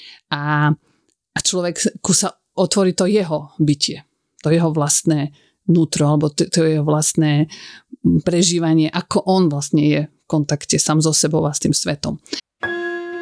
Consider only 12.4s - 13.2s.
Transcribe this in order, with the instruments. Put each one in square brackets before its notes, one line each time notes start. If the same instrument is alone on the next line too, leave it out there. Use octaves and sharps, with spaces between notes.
[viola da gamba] F4 [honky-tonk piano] G#6